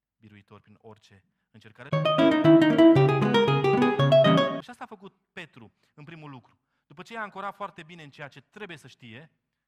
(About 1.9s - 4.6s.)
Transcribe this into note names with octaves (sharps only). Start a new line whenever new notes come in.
D#3 C#5
D#5
A#3 C#4 E4
D#4
D#3 E4
D#4
A#3 C#4
E4
C#3 G4
G#4
G#3 B3 G#4
A#4
C#3 G#4
G4
G#3
B3 G#4
C#3 C#5
E5
E3 G3 A#3 C#4 D#5
C#5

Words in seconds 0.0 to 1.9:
biruitor prin orice încercare.